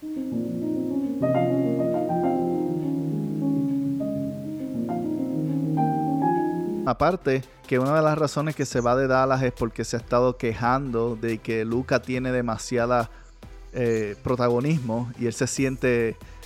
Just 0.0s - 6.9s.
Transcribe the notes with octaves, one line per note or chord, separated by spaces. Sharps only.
D#4
C4
A#2
F3
D#4
C4
C#4
A#3
C3 D#5
F3 F5
C#4
A#3
F3 D#5
D#4 F5
F3 G5
C4 F5
F3
D#4
D#3
C#4
D#3
G#3
D#3
C#4
C#3
C#4
C#3
G#3 D#5
C#3
C#4
D#4
C4
A#2
F3 F5
D#4
C4
D#3
C#4
D#3
A#3 G5
D#3
C#4
F3 G#5
D#4
F3
G#3